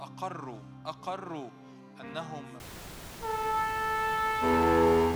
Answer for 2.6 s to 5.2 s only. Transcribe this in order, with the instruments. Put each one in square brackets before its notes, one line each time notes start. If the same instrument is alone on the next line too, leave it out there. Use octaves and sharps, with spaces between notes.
[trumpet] A4
[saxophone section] E2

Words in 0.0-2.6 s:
أقروا أقروا أنهم